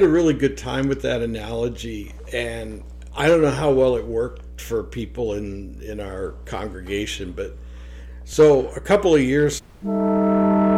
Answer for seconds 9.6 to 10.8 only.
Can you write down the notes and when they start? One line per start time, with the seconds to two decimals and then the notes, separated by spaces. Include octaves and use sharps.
9.84 G3 D#4 A4 E5